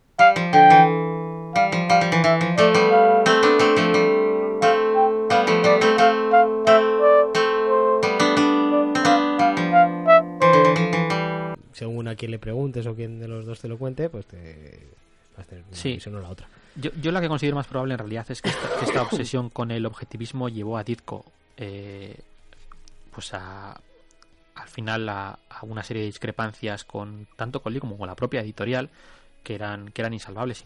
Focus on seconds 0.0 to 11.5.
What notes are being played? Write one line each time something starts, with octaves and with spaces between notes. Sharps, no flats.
G3 F5
F3
D3 G5
E3
G3 F5
F3
G3 F5
F3
E3
E3 E5
F3
F3 A3 D5
G3 B3
F5
A3 C4
B3 D4
A3 C4
F3 A3
G3
A3 C4 F5
G5
G3 B3 F5
F3 A3
G3 B3 D5
A3 C4
A3 C4 F5
F5
A3 C4 E5
D5
A3 C4
C5
G3 B3
B3 D4
B3 D4
D5
C4
B3 D4 F5
G3 F5
F3
F5
E5
E3 C5
D3
E3
F3
E3
G3